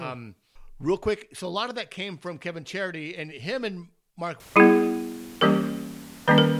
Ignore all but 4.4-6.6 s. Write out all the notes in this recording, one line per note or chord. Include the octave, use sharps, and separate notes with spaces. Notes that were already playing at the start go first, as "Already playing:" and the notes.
G3 B3 E4 G#4
E3 G3 A#3 C#4 G4 A#4
D#3 G3 A#3 C#4 B4
A#4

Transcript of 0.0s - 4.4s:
um, real quick, so a lot of that came from Kevin Charity and him and Mark